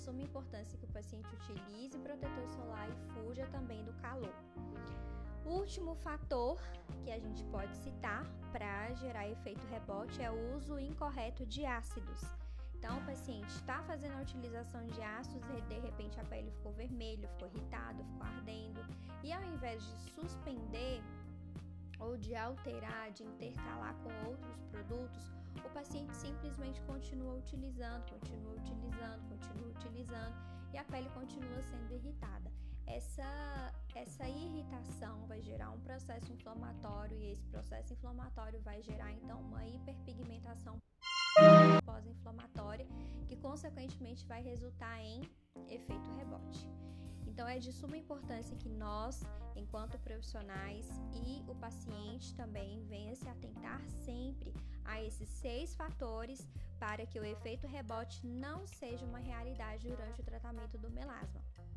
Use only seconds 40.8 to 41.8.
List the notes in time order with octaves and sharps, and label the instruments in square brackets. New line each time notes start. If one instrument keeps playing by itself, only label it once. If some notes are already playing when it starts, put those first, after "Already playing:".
[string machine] C6 F6
[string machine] E3 G3 D#4 [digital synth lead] D#5